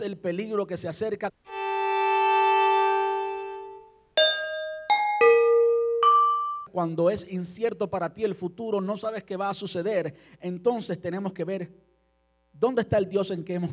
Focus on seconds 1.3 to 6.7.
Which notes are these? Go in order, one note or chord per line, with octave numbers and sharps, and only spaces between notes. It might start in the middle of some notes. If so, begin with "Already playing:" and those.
G4 A4
D#5
G#5
A#4
D6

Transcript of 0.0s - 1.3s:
el peligro que se acerca,